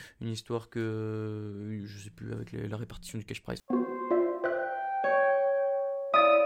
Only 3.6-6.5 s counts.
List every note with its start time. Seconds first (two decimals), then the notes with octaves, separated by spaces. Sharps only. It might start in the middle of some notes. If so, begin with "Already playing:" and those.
3.70 B3 F#4 C5
4.11 F4 D5 E5
4.44 C5 E5 G5 F#6
5.04 C#5
6.14 E4 D5 E5 F5 D#6 A6